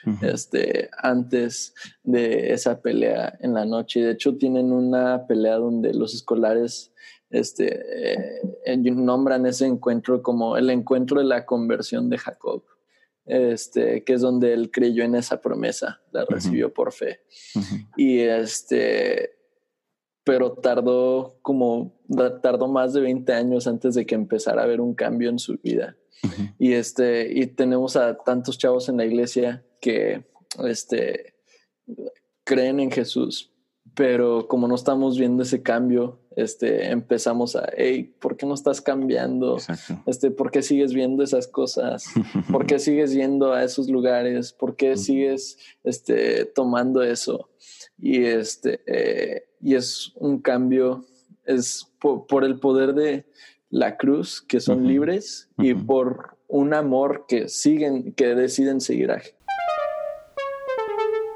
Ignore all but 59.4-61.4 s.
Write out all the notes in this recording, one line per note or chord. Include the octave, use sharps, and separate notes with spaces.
G5
F5
D#5
D5
C#5
C5
A4
G#4
A4
A4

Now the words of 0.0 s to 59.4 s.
este, antes de esa pelea en la noche. De hecho, tienen una pelea donde los escolares este, eh, nombran ese encuentro como el encuentro de la conversión de Jacob, este, que es donde él creyó en esa promesa, la recibió por fe. Y este, pero tardó como, tardó más de 20 años antes de que empezara a haber un cambio en su vida. Y este, y tenemos a tantos chavos en la iglesia que este, creen en Jesús, pero como no estamos viendo ese cambio, este, empezamos a, hey, ¿por qué no estás cambiando? Este, ¿por qué sigues viendo esas cosas? ¿Por qué sigues yendo a esos lugares? ¿Por qué sigues, este, tomando eso? Y este, eh, y es un cambio, es por el poder de, la cruz, que son libres, y por un amor que siguen, que deciden seguir a